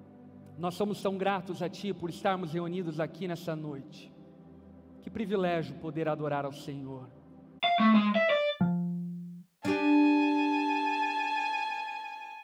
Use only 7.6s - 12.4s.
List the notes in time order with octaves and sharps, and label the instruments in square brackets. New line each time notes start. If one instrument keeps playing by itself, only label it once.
[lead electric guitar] F5
A3
G#3
E5
D5
[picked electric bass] F3
[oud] D4 G4 [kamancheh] G#5 A5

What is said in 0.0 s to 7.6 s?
nós somos tão gratos a Ti por estarmos reunidos aqui nessa noite. Que privilégio poder adorar ao Senhor.